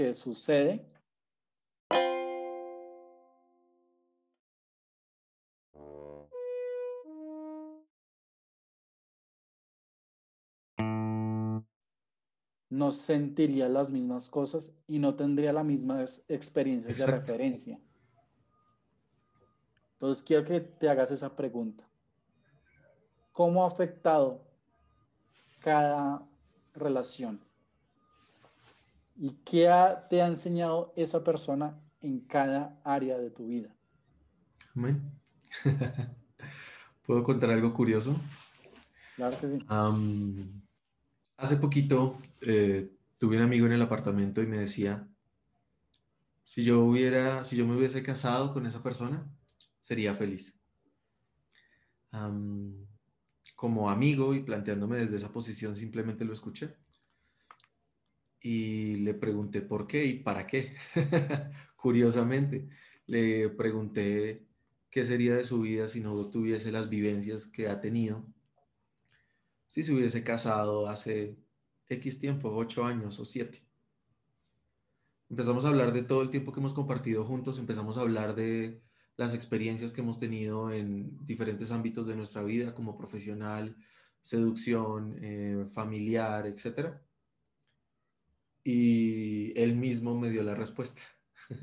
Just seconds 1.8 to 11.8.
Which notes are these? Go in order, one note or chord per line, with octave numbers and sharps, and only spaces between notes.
C4 F4 B5
D2
B4
D#4
A2